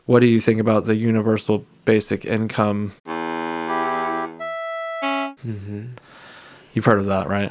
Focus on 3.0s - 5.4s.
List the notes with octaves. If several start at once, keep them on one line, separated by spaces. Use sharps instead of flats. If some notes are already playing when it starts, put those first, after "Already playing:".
E2
E4 G4
E5
C#4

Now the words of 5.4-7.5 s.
Mm-hmm. You've heard of that, right?